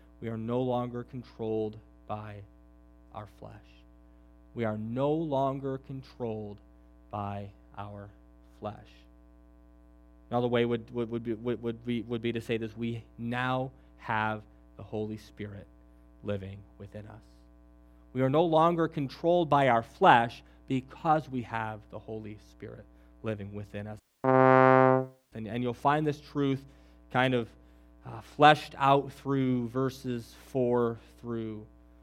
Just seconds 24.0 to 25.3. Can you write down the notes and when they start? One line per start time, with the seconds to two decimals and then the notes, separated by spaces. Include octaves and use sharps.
24.25 C3